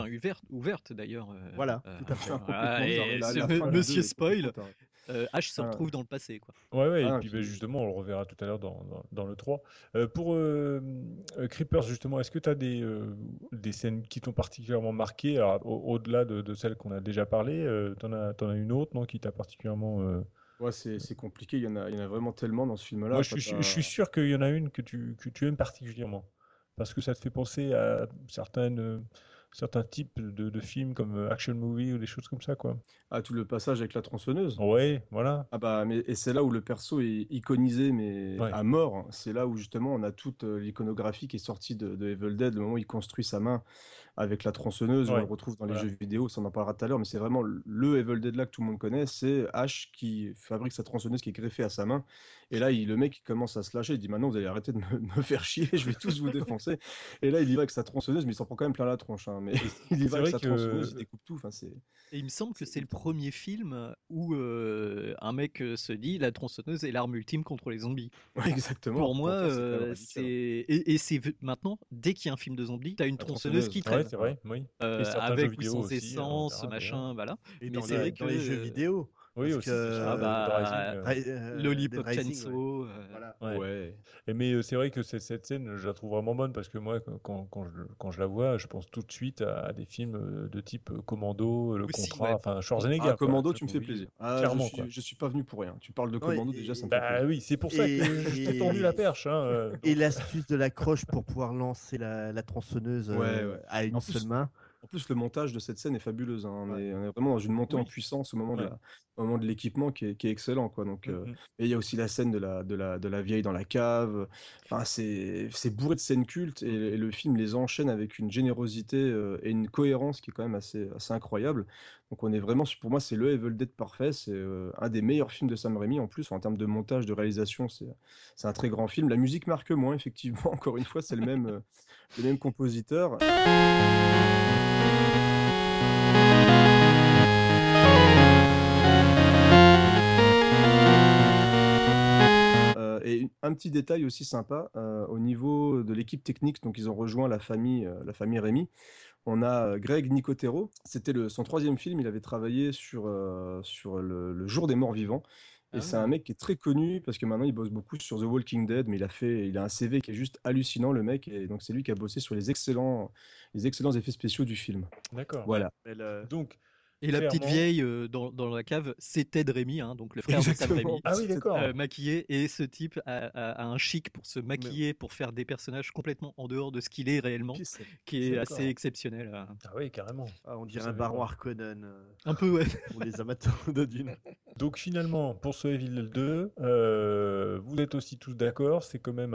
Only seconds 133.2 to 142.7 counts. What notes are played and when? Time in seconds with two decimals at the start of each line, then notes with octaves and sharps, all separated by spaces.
133.21 D#4
133.29 F4
133.37 F#4
133.46 F3 G#4
133.79 G#2
134.12 F#3
134.47 B2
134.80 A#3
135.13 B2
135.47 F#3
135.81 B2
136.14 G#3 G#4
136.31 D#4
136.48 B2 F4
136.65 G#4
136.81 D#3
137.15 G#2
137.50 D#3
137.75 D#5
137.83 F2 C#5
137.96 B4
138.07 A#4
138.17 C#3 G#4
138.50 F2
138.84 C#3 F#4
139.17 F2 D#4
139.34 D#4
139.51 F3 F4
139.74 F#4
139.84 G#2
139.96 G#4
140.18 A#3 A#4
140.41 G#4
140.52 B2
140.63 F4
140.86 F3 F#4
141.19 A#2
141.53 A#3
141.87 B2
142.20 G#3 G#4
142.54 A#2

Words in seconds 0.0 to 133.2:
fin ouverte, ouverte d'ailleurs. euh, Voilà, euh, tout à fait. Ah, voilà, complètement, et genre, la- ce la me- fin du Monsieur Spoil, euh, H se Ah. retrouve dans le passé, quoi. Ouais, ouais, Ah, et puis puis- bah, justement, on le reverra tout à l'heure dans, dans, dans le 3. Euh, pour euh, euh, Creepers, justement, est-ce que tu as des, euh, des scènes qui t'ont particulièrement marqué? Au- au-delà de, de celles qu'on a déjà parlé, euh, t'en as, t'en as une autre, non, qui t'a particulièrement. euh, Ouais, c'est c'est compliqué, il y, en a, il y en a vraiment tellement dans ce film-là. Moi, je je suis sûr qu'il y en a une que tu, que tu aimes particulièrement. Parce que ça te fait penser à certaines, euh, certains types de, de films comme euh, action movie ou des choses comme ça, quoi. Ah, tout le passage avec la tronçonneuse? Ouais, voilà. Ah bah, mais, et c'est là où le perso est iconisé, mais Ouais. à mort. C'est là où justement on a toute euh, l'iconographie qui est sortie de, de Evil Dead, le moment où il construit sa main avec la tronçonneuse, Ouais. on le retrouve dans les Voilà. jeux vidéo, ça on en parlera tout à l'heure, mais c'est vraiment le Evil Dead là que tout le monde connaît, c'est Ash qui fabrique sa tronçonneuse qui est greffée à sa main. Et là, il, le mec il commence à se lâcher, il dit maintenant vous allez arrêter de me, de me faire chier, je vais tous vous défoncer. Et là, il y va avec sa tronçonneuse, mais il s'en prend quand même plein la tronche. hein. Mais il y va avec vrai sa que- il découpe tout. Enfin, c'est... Et il me semble que c'est le premier film où euh, un mec euh, se dit la tronçonneuse est l'arme ultime contre les zombies. Ouais, exactement. Pour moi, euh, radical. c'est et, et c'est maintenant dès qu'il y a un film de zombies, t'as une tronçonneuse tronçonneuse. qui Ouais, traîne c'est vrai, oui. euh, avec ou sans aussi, essence, machin, voilà. Et Mais dans, c'est les, vrai dans que- les jeux vidéo. Oui, Parce aussi. que- Ah bah, Rising, euh, Lollipop Chainsaw. ouais. euh, Voilà. ouais. Ouais. Et mais euh, c'est vrai que cette, scène, je la trouve vraiment bonne parce que moi, quand, quand, je, quand je la vois, je pense tout de suite à, des films de type Commando, Le Aussi, Contrat, ouais. enfin Schwarzenegger. Ah, quoi. Commando, tu me fais plaisir. Ah, Clairement, je, suis, quoi. je suis pas venu pour rien. Tu parles de Commando, déjà, ça me Bah oui, c'est pour ça que je t'ai tendu la perche. Hein, Et l'astuce de l'accroche pour pouvoir lancer la, la tronçonneuse Ouais, ouais. à une En plus, seule main. En plus, le montage de cette scène est fabuleux. hein. On, est, on est vraiment dans une montée en puissance au moment de Ouais. l'équipement qui est, qui est excellent. Quoi. Donc, euh, Mhm. et il y a aussi la scène de la, de la, de la vieille dans la cave. Enfin, c'est c'est bourré de scènes cultes et, et le film les enchaîne avec une générosité euh, et une cohérence qui est quand même assez, assez incroyable. Donc, on est vraiment, pour moi, c'est le Evil Dead parfait. C'est euh, un des meilleurs films de Sam Raimi. En plus, en termes de montage, de réalisation, c'est un très grand film. La musique marque moins, effectivement. Encore une fois, c'est le même, euh, le même compositeur.